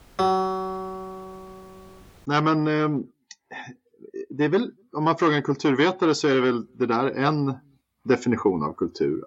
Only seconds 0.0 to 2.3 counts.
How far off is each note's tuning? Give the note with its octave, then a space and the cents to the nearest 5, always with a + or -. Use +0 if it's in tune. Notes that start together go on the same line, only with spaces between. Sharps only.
F#3 +35